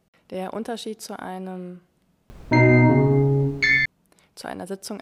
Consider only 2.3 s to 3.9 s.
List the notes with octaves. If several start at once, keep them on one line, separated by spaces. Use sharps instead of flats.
B2 D#4 C7
C#3
A6 C7 C#7